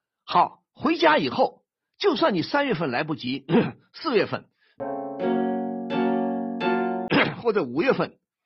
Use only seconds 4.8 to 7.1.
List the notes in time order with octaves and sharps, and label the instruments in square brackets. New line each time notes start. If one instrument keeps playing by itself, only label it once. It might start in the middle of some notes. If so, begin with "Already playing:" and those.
Already playing: [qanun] C#3 A3 C4
F#3 A#3 C#4
F#3 A#3 C#4 A5
F#3 A#3 F4 A5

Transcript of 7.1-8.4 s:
或者五月份